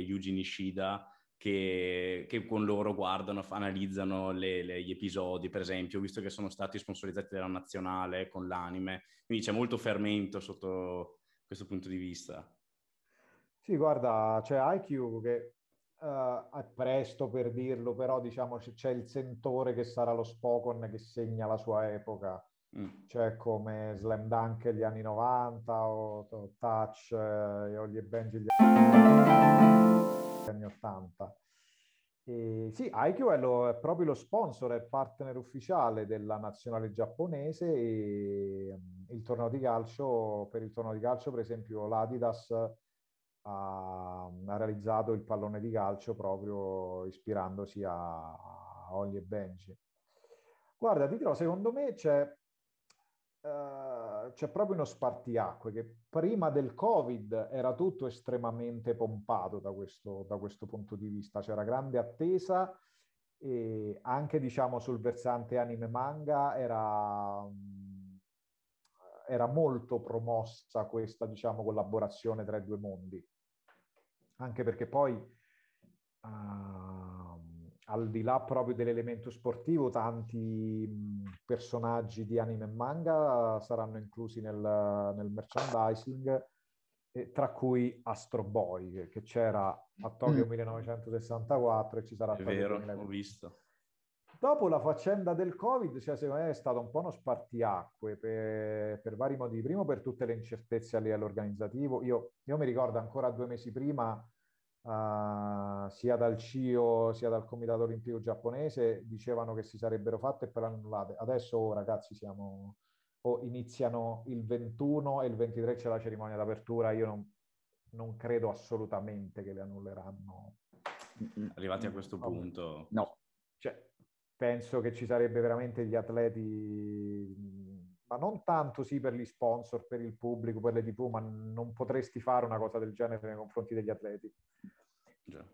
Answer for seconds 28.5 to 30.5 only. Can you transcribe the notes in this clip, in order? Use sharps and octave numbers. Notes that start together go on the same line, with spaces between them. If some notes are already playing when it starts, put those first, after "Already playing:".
Already playing: G5
A3 C4 F4
A#2
A3 C4 F4 D5
D3 E5
F5
F3 A3 E4 G5
D3 A5
F3 A3 E4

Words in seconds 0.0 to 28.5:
Yuji Nishida, che, che, con loro guardano, analizzano le, le, gli episodi, per esempio, visto che sono stati sponsorizzati dalla nazionale con l'anime, quindi c'è molto fermento sotto questo punto di vista. Sì, guarda, c'è IQ che uh, è presto per dirlo, però diciamo c'è il sentore che sarà lo Spokon che segna la sua epoca. Mm. Cioè come Slam Dunk degli anni 90 o, o Touch eh, o gli Benji degli